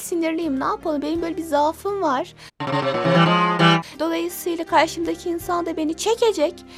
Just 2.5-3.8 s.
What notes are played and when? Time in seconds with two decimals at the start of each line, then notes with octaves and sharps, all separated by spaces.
2.60 C#3
2.67 C3
2.72 C#3
2.82 C3
2.94 A#2
3.04 C3 E3
3.15 E3 G3
3.26 F3 G#3
3.59 E3 G3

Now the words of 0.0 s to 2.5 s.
sinirliyim ne yapalım benim böyle bir zaafım var.